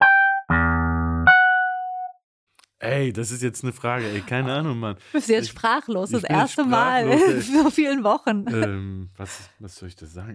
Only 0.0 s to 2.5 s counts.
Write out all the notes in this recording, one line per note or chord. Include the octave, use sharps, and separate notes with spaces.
G5
E2
F#5